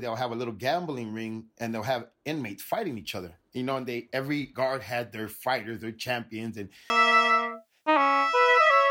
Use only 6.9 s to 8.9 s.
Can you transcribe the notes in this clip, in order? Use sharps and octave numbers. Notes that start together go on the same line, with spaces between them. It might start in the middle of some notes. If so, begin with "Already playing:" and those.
Already playing: A#3 E5
D#4
C#4 E5
B4
D#5
C#5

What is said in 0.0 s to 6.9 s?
they'll have a little gambling ring and they'll have inmates fighting each other. You know, and they every guard had their fighters, their champions, and